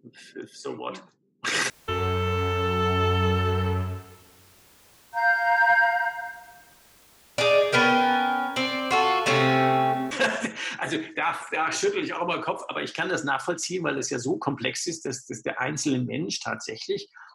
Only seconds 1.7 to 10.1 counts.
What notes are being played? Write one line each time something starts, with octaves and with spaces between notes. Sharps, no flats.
F#2 A4
F5 A#5 G6
D#4 G#4 D5
B3 C#4 A#4 G5
C4 D5
F4 F#4 A4
C3 A3 C4 C#4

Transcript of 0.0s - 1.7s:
So what?